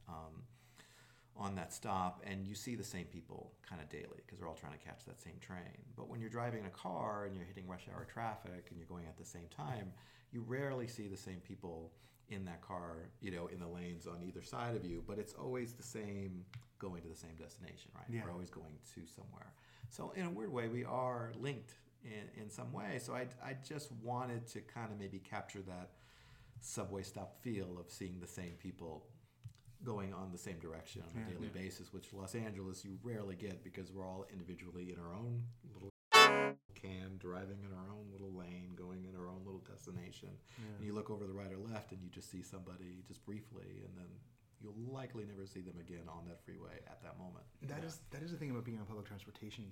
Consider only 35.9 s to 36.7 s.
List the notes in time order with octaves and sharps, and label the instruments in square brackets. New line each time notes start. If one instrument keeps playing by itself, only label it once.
[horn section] C#3 G#3 B3 F#4 A4